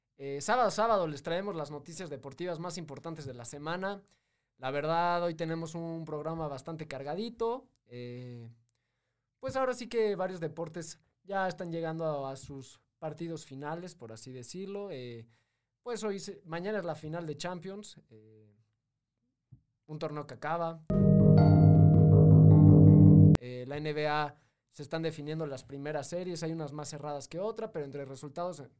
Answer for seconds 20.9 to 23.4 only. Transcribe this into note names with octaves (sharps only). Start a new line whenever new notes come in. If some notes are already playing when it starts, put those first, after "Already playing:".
Already playing: G#1 G3 D#5
G#1
G#1
G2 F5
G#1
G#1
G#1
G#1
G#1
G2
G#1
G2
G#1